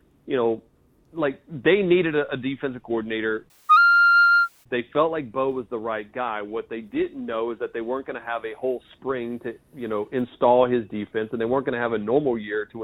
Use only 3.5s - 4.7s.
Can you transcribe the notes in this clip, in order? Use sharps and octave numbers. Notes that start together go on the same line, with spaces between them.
D#6
F6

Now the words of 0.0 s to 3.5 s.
you know like they needed a, a defensive coordinator.